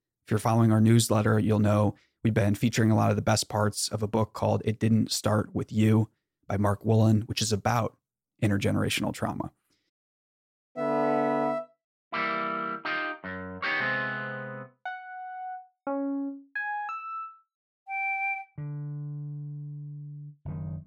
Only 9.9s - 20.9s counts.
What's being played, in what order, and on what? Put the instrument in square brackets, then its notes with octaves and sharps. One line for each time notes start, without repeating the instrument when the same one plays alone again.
[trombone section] D3 B3 [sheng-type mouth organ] E5
[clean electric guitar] E3 G3 A#3 E4
D#4 F4 G4
F#2
B3 D#4 G4 A#4 C#5
C3 G#3 B3 C4
[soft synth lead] F#5
C#4
G#5
E6
[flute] G5
[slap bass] D3
F#1 D#3